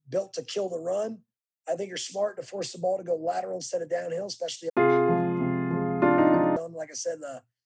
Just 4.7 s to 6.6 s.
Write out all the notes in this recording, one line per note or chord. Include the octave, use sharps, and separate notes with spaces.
C3 F4 G#4
F3 G#3
C3
F3 G#3
C3 D4 F4
D#4
F3 G#3 D#4